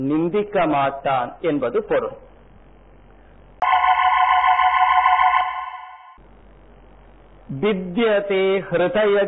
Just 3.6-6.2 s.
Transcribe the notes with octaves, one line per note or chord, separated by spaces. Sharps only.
F#5 A5 B5 C6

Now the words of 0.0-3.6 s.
நிந்திக்க மாட்டான் என்பது பொருள்.